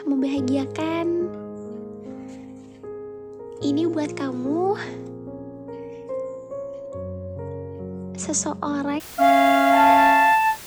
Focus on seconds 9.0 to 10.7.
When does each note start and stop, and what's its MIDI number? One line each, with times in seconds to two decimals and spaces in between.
9.19 10.31 61
9.19 10.31 76
9.19 10.31 77
9.72 10.48 81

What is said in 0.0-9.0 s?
membahagiakan, ini buat kamu seseorang